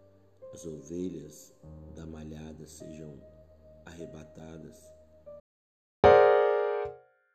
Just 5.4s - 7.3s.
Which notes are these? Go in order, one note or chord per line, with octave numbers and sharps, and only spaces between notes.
G#4 A#4 C5 D5 F#5